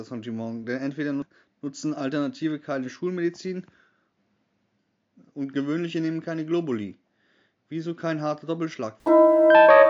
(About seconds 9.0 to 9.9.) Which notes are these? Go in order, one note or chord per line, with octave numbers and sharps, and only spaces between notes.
D#4 E4
A5 G6
C#5 D#5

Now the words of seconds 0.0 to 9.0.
Ressentiment, denn entweder nutzen Alternative keine Schulmedizin und gewöhnliche nehmen keine Globuli. Wieso kein harter Doppelschlag